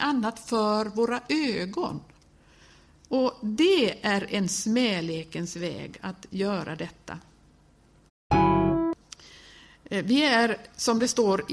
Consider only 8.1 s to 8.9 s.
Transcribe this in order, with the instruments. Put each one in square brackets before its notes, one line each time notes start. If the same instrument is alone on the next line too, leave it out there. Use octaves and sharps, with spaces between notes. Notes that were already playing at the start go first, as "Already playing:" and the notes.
[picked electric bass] G1 C#3 F#3 [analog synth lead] E4 [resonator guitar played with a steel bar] G#5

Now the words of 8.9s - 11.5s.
Eh, vi är, som det står